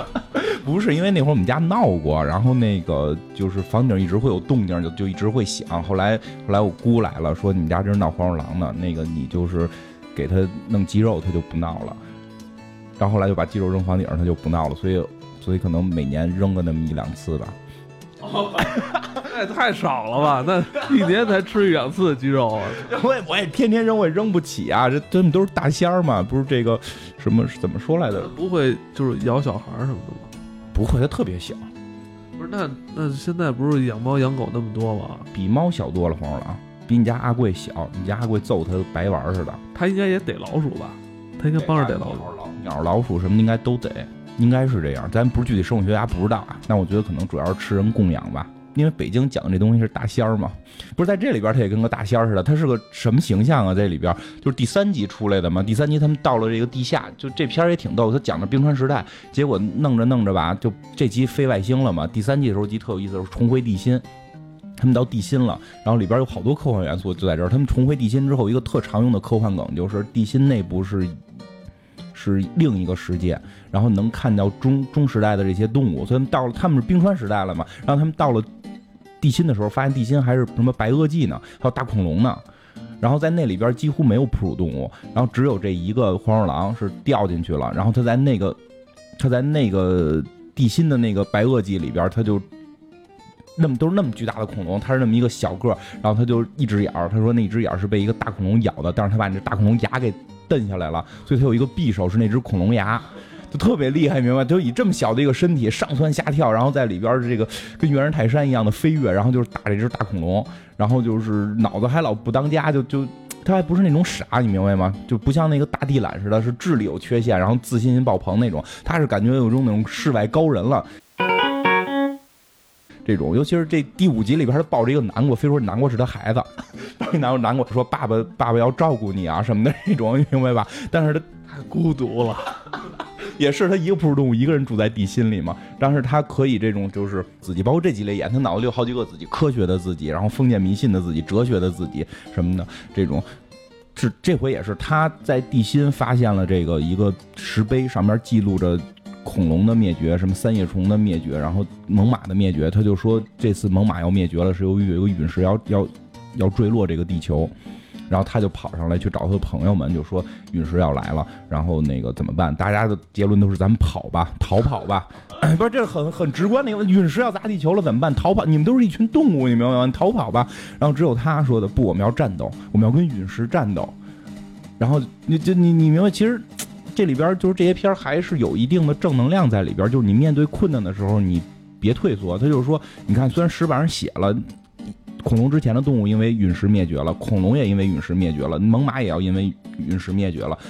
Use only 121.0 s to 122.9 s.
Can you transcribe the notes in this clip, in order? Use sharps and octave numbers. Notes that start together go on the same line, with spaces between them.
F#3 B4
A#4
G#4 B4
C#4
F#3 A#4 C#5
C#4